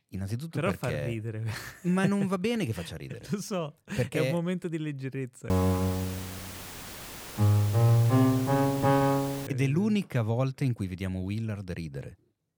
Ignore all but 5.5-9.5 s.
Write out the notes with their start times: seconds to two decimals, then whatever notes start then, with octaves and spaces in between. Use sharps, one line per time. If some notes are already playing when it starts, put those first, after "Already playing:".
Already playing: F#2
7.38 G#2
7.74 A#2
8.10 C3
8.47 C#3
8.83 C#3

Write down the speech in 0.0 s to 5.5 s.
Innanzitutto Però perché... fa ridere. Ma non va bene che faccia ridere. Lo so, Perché- è un momento di leggerezza.